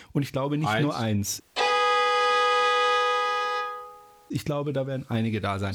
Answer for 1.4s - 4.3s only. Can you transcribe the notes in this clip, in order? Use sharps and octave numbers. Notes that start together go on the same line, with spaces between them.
G#4 B4